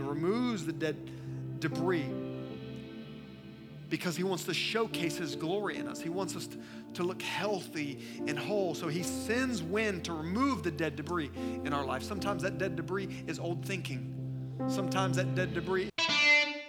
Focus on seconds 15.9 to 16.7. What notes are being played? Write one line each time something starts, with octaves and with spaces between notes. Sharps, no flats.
E4
D4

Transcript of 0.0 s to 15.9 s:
removes the dead debris because he wants to showcase his glory in us. He wants us to, look healthy and whole. So he sends wind to remove the dead debris in our life. Sometimes that dead debris is old thinking. Sometimes that dead debris